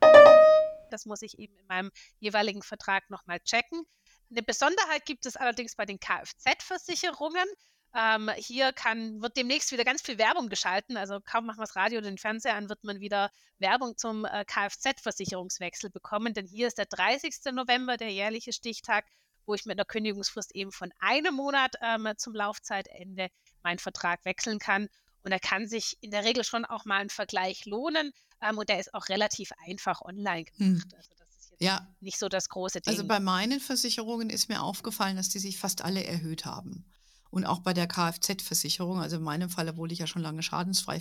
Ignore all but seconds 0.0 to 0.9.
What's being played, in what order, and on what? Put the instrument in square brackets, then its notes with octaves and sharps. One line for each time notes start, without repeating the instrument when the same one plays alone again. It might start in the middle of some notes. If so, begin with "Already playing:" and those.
[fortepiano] D#5
D5
D#5